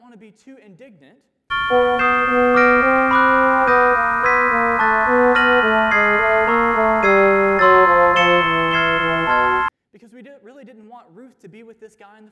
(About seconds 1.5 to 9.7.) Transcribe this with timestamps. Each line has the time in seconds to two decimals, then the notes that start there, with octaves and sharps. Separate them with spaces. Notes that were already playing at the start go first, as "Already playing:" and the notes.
Already playing: C#6 F6 A6 D7 G7
1.71 B3
1.99 B3 D#6 G6 C7 E7
2.27 B3
2.55 D6 F6 A#6 D7
2.83 C4
3.11 B5 D6 F#6
3.67 B3 D#6 G6 A#6 D#7
3.95 A#3
4.23 B3 C6 E6 G#6 B6 D#7
4.51 A#3
4.79 A3 A5 C#6 F#6 A6
5.07 B3
5.35 B3 F6 A#6 D#7 F#7
5.63 A3
5.91 G#3 D#6 G#6 C7
6.19 A3
6.48 A#3 A#5 C#6 E6
6.75 A3
7.03 G3 E6 G#6 C7 D#7
7.59 F#3 C6 E6 A6
7.87 F3
8.15 F3 E6 A6 C#7 E7 G7
8.44 E3
8.71 F6 G#6 C7 E7 G7
9.00 E3
9.27 B2 A5 C6 F6 G#6